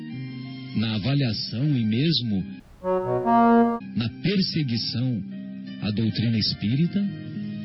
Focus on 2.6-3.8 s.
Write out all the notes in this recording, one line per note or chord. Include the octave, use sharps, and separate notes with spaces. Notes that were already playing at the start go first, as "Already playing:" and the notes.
F#3
B2
A#3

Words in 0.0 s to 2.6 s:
na avaliação e mesmo